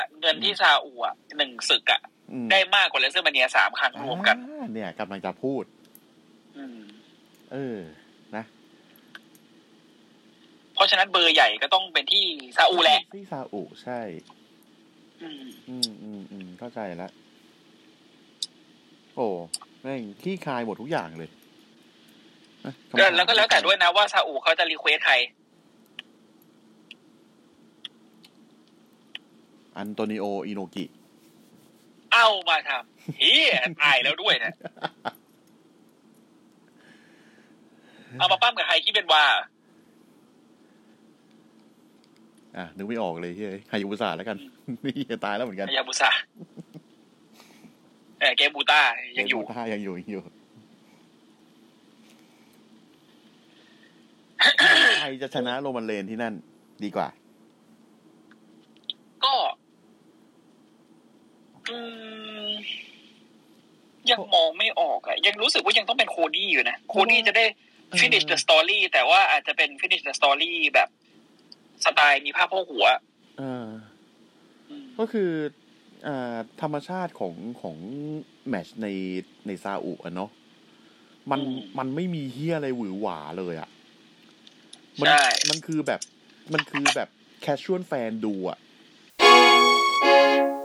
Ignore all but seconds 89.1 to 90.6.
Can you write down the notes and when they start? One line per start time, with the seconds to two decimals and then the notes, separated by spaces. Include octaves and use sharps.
89.20 B3 F4 G#4 C#6
90.03 C#4 F4 G#4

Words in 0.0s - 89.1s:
เงินที่ซาอุอะหนึ่งศึกอะอืมได้มากกว่าเลเซอร์มาเนียสามครั้งรวมกันอ่าเนี่ยกำลังจะพูดอืมเออนะเพราะฉะนั้นเบอร์ใหญ่ก็ต้องเป็นที่ซาอุแหละ ที่ซาอุใช่อืม อืมอืมอืมเข้าใจแล้วโอ้แม่งคลี่คลายหมดทุกอย่างเลย นะคำก็ถามแล้วก็แล้วแต่ด้วยนะว่าซาอุเขาจะ request ใคร อันโตนิโออิโนกิเอามาทำเฮียตายแล้วด้วยนะเอามาปั้มกับใครที่เป็นวาอะนึกไม่ออกเลยเฮ้ยฮายุบุสาแล้วกันนี่ตายแล้วเหมือนกันยาบุซาเออเกมบูต้ายังอยู่เท่ายังอยู่ยังอยู่ใครจะชนะโรมันเลนที่นั่นดีกว่าก็อืมยังมองไม่ออกอะยังรู้สึกว่ายังต้องเป็นโคดี้อยู่นะ โคดี้จะได้ finish the story แต่ว่าอาจจะเป็น finish the story แบบ สไตล์มีภาพพ่อหัวเอออืมก็คืออ่าธรรมชาติของของแมตชในในซาอุอะเนาะมันมันไม่มีเฮียอะไรหวือหวาเลยอะมัใช่มันคือแบบมันคือแบบ casual fan ดูอะ